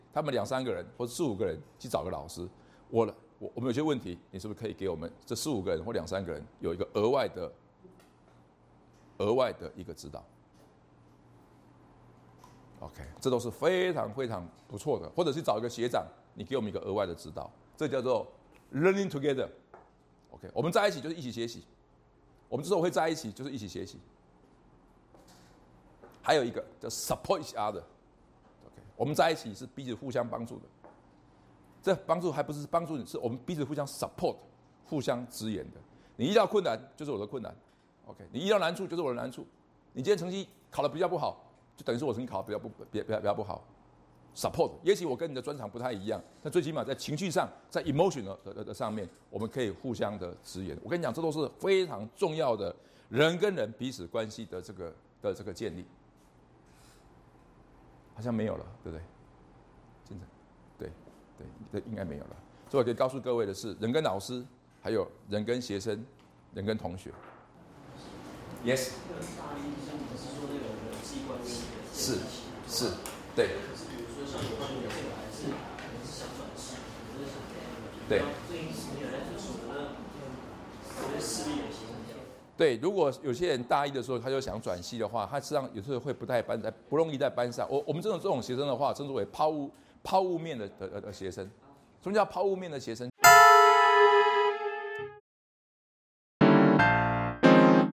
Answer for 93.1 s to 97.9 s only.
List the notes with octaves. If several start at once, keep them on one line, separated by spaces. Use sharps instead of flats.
G#4 A4 F5 B5
D3 D#3 G3 A#3 C#4 E4
A#1 F5 A5 G6 C7
D#3 F3 G#3 C4 C#4 D#4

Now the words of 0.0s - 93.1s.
他们两三个人或者四五个人去找个老师，我我我们有些问题，你是不是可以给我们这四五个人或两三个人有一个额外的额外的一个指导？OK，这都是非常非常不错的。或者是找一个学长，你给我们一个额外的指导，这叫做 learning together。OK，我们在一起就是一起学习，我们之所以会在一起，就是一起学习。还有一个叫 support each other，OK，我们在一起是彼此互相帮助的。这帮助还不是帮助你，是我们彼此互相 support，互相支援的。你遇到困难就是我的困难，OK，你遇到难处就是我的难处。你今天成绩考的比较不好，就等于是我成绩考的比较不比比较比较不好。support，也许我跟你的专长不太一样，但最起码在情绪上，在 emotion 的的的上面，我们可以互相的支援。我跟你讲，这都是非常重要的人跟人彼此关系的这个的这个建立。好像没有了，对不对？现在，对，对，这应该没有了。所以我可以告诉各位的是，人跟老师，还有人跟学生，人跟同学。Yes。是是，对。对。对，对如果有些人大一的时候他就想转系的话，他实际上有时候会不太班在不容易在班上。我我们这种这种学生的话，称之为抛物抛物面的的的学生。什么叫抛物面的学生？